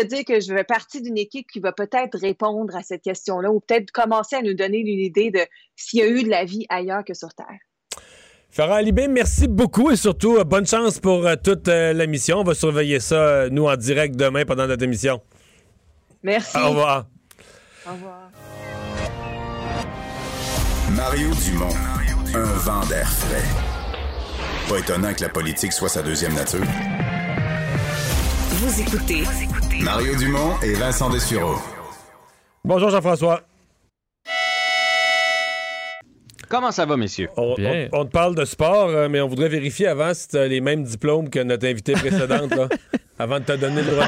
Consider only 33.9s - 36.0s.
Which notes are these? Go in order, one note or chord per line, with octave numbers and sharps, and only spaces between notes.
E5 F#5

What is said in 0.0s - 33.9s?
dire que je fais partie d'une équipe qui va peut-être répondre à cette question-là ou peut-être commencer à nous donner une idée de s'il y a eu de la vie ailleurs que sur Terre. Farah Alibé, merci beaucoup et surtout euh, bonne chance pour euh, toute euh, la mission. On va surveiller ça, nous, en direct demain pendant notre émission. Merci. Au revoir. Au revoir. Mario Dumont, un vent d'air frais. Pas étonnant que la politique soit sa deuxième nature. Vous écoutez Mario Dumont et Vincent Dessureau. Bonjour Jean-François.